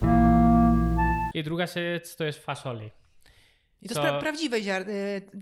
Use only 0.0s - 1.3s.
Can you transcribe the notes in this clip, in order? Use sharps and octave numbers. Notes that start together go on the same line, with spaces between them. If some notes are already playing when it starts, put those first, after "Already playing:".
A#1 E3 A#3
A5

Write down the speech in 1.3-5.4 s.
I druga rzecz to jest fasoli. I to, to jest pra prawdziwe ziar- y,